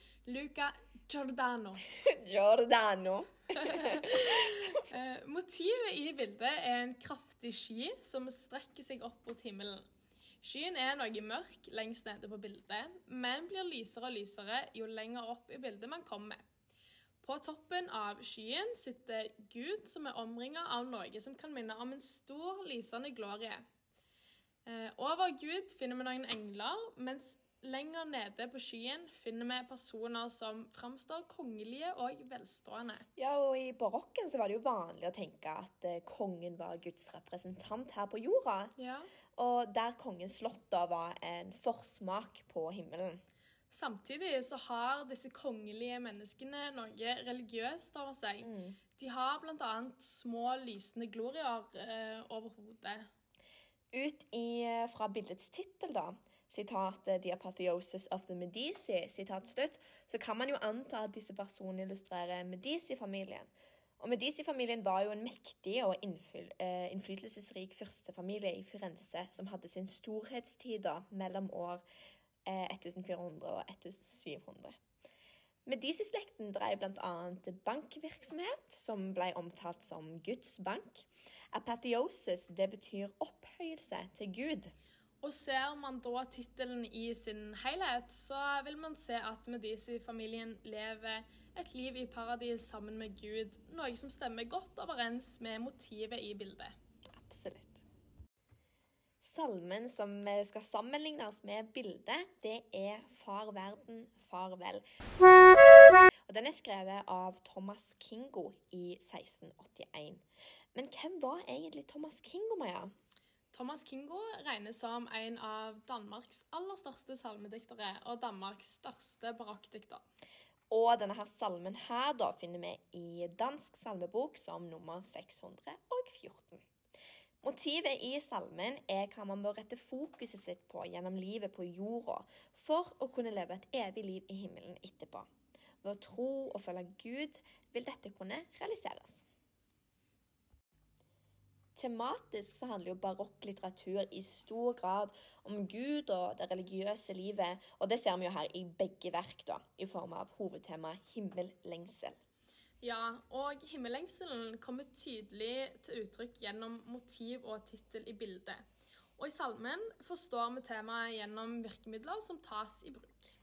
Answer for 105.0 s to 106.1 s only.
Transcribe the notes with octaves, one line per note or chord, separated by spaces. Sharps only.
F#4
C#5 E5
F#4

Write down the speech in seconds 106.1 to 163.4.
Og Den er skrevet av Thomas Kingo i 1681. Men hvem var egentlig Thomas Kingo, Maja? Thomas Kingo regnes som en av Danmarks aller største salmediktere og Danmarks største barokkdikter. Og denne her salmen her da finner vi i Dansk salmebok som nummer 614. Motivet i salmen er hva man bør rette fokuset sitt på gjennom livet på jorda for å kunne leve et evig liv i himmelen etterpå. Ved å tro og følge Gud vil dette kunne realiseres. Tematisk så handler jo barokklitteratur i stor grad om Gud og det religiøse livet, og det ser vi jo her i begge verk, da, i form av hovedtema himmellengsel. Ja, og himmellengselen kommer tydelig til uttrykk gjennom motiv og tittel i bildet. Og i salmen forstår vi temaet gjennom virkemidler som tas i bruk.